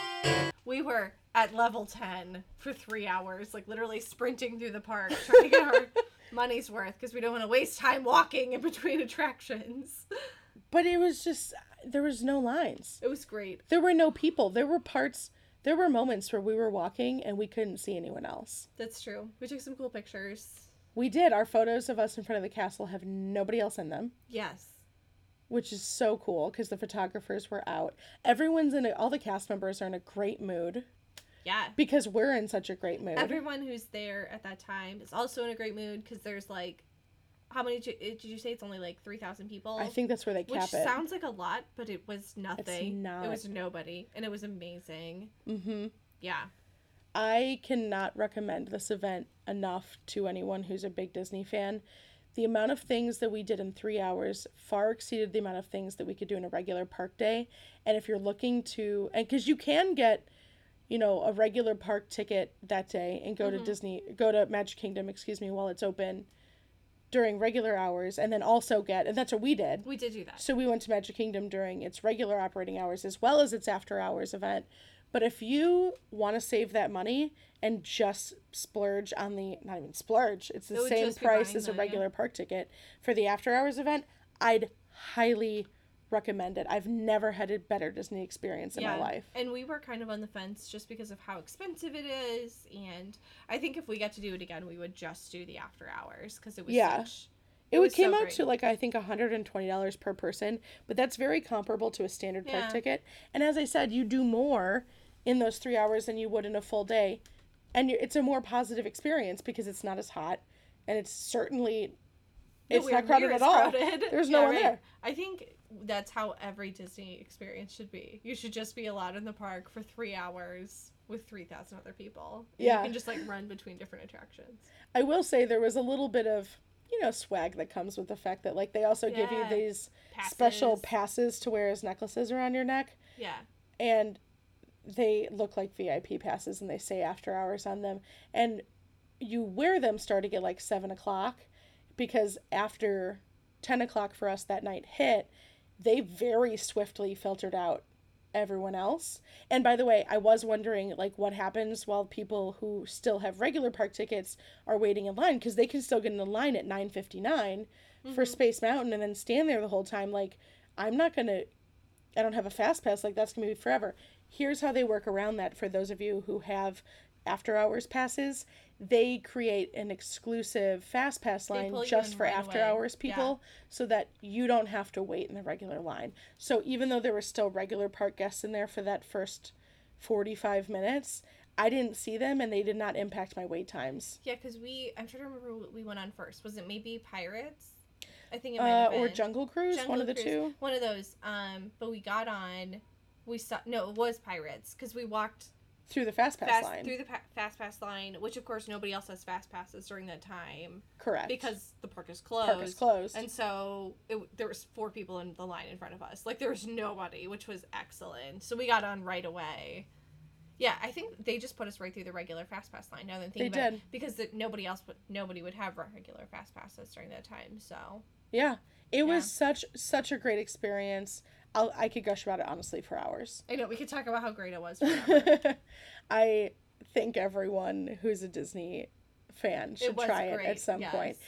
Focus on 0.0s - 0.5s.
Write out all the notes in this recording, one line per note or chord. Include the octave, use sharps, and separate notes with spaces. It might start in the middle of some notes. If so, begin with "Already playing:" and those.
Already playing: F4 G4
F#2 D3 F3 E4 F#4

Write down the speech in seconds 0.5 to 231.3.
We were at level ten for three hours, like literally sprinting through the park trying to get our money's worth because we don't want to waste time walking in between attractions. But it was just there was no lines. It was great. There were no people. There were parts. There were moments where we were walking and we couldn't see anyone else. That's true. We took some cool pictures. We did. Our photos of us in front of the castle have nobody else in them, Yes. Which is so cool because the photographers were out. Everyone's in a, all the cast members are in a great mood Yeah. because we're in such a great mood. Everyone who's there at that time is also in a great mood because there's like, how many did you, did you say? It's only like 3,000 people? I think that's where they Which cap it. sounds like a lot, but it was nothing. not. It was nobody. And it was amazing. Mm-hmm. Yeah. I cannot recommend this event enough to anyone who's a big Disney fan. The amount of things that we did in three hours far exceeded the amount of things that we could do in a regular park day. And if you're looking to, and because you can get, you know, a regular park ticket that day and go to mm-hmm. Disney, go to Magic Kingdom, excuse me, while it's open during regular hours, and then also get, and that's what we did. We did do that. So we went to Magic Kingdom during its regular operating hours as well as its after hours event. But if you want to save that money and just splurge on the not even splurge, it's the It same price as a the- yeah. regular park ticket for the after hours event, I'd highly recommend it. I've never had a better Disney experience in my life. And we were kind of on the fence just because of how expensive it is. And I think if we get to do it again, we would just do the after hours because it was Yeah. such. It, would was so came out great. to like I think $120 per person, but that's very comparable to a standard park ticket. And as I said, you do more in those 3 hours than you would in a full day. And it's a more positive experience because it's not as hot and it's certainly it's Nowhere not crowded at all. crowded. There's no Yeah, one right. there. I think that's how every Disney experience should be. You should just be allowed in the park for three hours with 3,000 other people. And Yeah. You can just like run between different attractions. I will say there was a little bit of you know swag that comes with the fact that like they also give you Yeah. these special Passes. passes to wear as necklaces around your neck. Yeah. and they look like VIP passes and they say after hours on them. And you wear them starting at like seven o'clock because after 10 o'clock for us that night hit, they very swiftly filtered out everyone else. And by the way, I was wondering like what happens while people who still have regular park tickets are waiting in line because they can still get in the line at 9:59 for mm-hmm. Space Mountain and then stand there the whole time like I'm not going to I don't have a fast pass, like that's gonna be forever. Here's how they work around that for those of you who have after hours passes. They create an exclusive fast pass line just for after away. hours people so that you don't have to wait in the regular line. So even though there were still regular park guests in there for that first 45 minutes, I didn't see them and they did not impact my wait times. Yeah, because we, I'm trying to remember what we went on first. Was it maybe Pirates? I think it might Uh, have been. or Jungle Cruise, one Jungle of the Cruise. two. One of those. Um, but we got on. We saw no, it was Pirates because we walked Through the fast pass fast line. through the pa- fast pass line, which of course nobody else has fast passes during that time Correct. because the park is closed. park is closed. And so it, there was four people in the line in front of us. Like there was nobody, which was excellent. So we got on right away. Yeah, I think they just put us right through the regular fast pass line. Now that I'm thinking They about did. it, because the, nobody else, would nobody would have regular fast passes during that time. So yeah. It Yeah. was such such a great experience. I'll, I could gush about it honestly for hours. I know we could talk about how great it was. I think everyone who's a Disney fan should it try great. it at some yes. point.